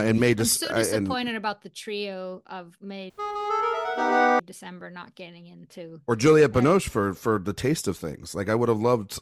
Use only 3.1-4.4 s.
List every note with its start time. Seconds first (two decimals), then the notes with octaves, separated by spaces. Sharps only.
3.19 G#4
3.34 G#4
3.50 A4
3.62 A#4
3.73 E5
3.84 F#5
3.97 B3 D#4 G4 F#5
4.11 F#5